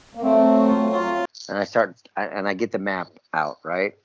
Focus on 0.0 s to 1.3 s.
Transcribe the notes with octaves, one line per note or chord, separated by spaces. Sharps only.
A#3
F#3 A3 C4
F#3
F4
F4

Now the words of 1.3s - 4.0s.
And I start I, and I get the map out, right?